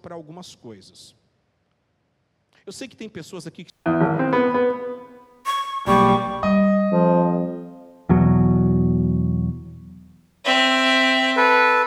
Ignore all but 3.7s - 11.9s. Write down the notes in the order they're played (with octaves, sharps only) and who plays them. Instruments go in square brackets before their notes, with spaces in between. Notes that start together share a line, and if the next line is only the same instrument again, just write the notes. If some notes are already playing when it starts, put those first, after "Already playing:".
[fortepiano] E2
G#1
C4
B3
B3
[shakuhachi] C#6
[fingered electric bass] B1 A#3 [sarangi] G3 [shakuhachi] C#6
[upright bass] G3 [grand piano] D#5
[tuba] F2 [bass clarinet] F3
[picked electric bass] E2 B2 F#3
[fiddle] C4 E5
[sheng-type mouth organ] A4 B4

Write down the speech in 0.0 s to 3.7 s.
para algumas coisas. Eu sei que tem pessoas aqui que